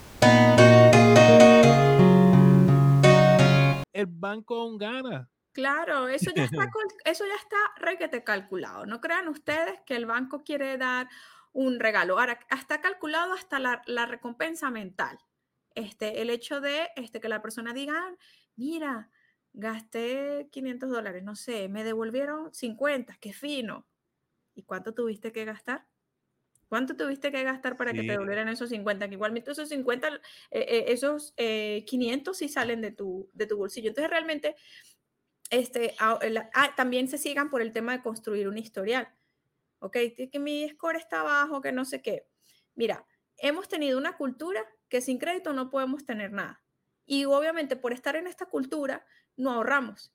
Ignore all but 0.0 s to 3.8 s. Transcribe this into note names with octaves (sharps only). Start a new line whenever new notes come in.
A#2 B3 D#4
A#2 D#4 F#4
A#2 F4 G#4
D#4 F#4
A#3
D#4 F#4
C#3 F4 G#4
F#3
C#3
C#3
F#3 D#4 F#4
C#3 C#4 F4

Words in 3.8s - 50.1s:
el banco aún gana. Claro, eso ya está, eso ya está requete calculado. No crean ustedes que el banco quiere dar un regalo. Ahora, está calculado hasta la, recompensa mental. Este, el hecho de este, que la persona diga, mira, gasté 500 dólares, no sé, me devolvieron 50, qué fino. ¿Y cuánto tuviste que gastar? ¿Cuánto tuviste que gastar para que te devolvieran esos 50? Que igualmente esos 50, eh, eh, esos 500 eh, sí salen de tu, de tu bolsillo. Entonces realmente este, ah, también se sigan por el tema de construir un historial. ¿Ok? Que mi score está bajo, que no sé qué. Mira, hemos tenido una cultura que sin crédito no podemos tener nada. Y obviamente por estar en esta cultura no ahorramos.